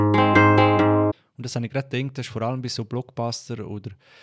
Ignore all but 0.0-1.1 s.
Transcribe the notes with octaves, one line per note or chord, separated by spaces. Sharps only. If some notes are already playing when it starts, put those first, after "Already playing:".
Already playing: G#2
G#3 C4
G#2 C5
G#3 C4
G#2